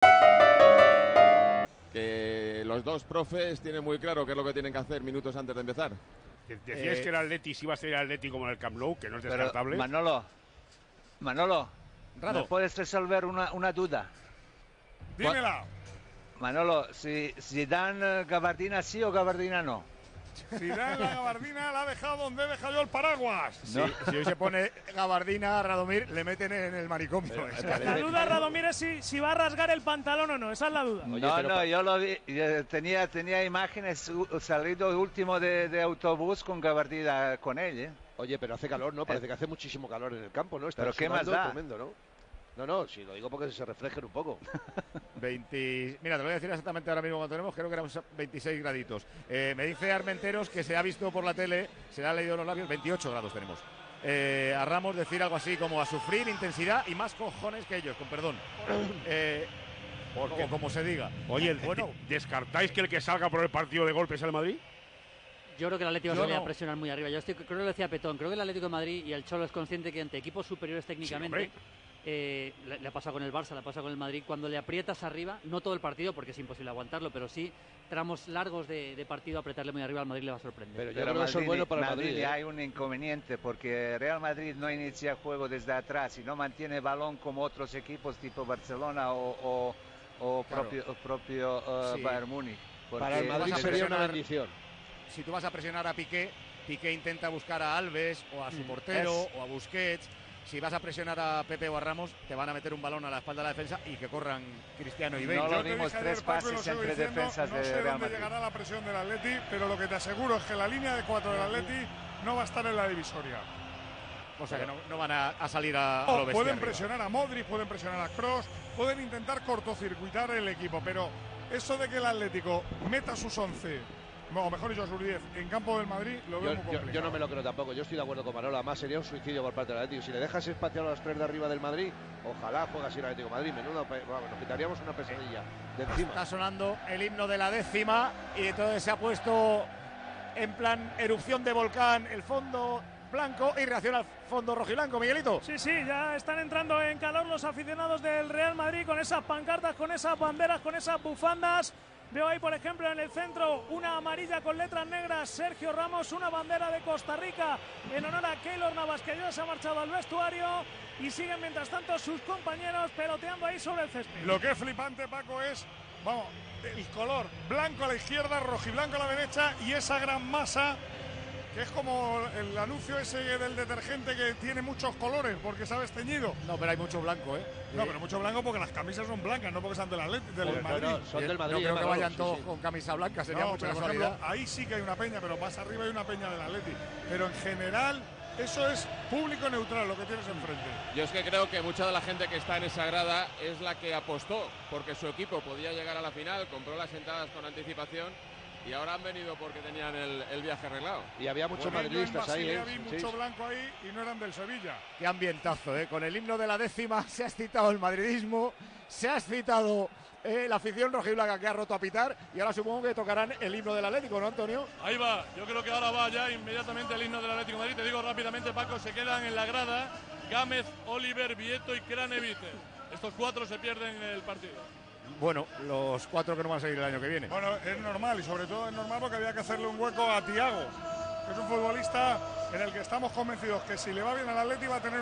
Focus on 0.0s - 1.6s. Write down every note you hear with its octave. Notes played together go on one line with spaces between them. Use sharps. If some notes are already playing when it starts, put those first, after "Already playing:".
E5 F#5
D#5 F5
D5 E5
C#5 D#5
D5 E5
D#5 F5